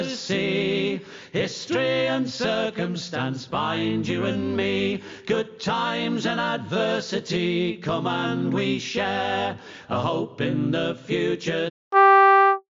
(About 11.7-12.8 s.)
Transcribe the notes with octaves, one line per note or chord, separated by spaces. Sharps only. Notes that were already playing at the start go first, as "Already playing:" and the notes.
G4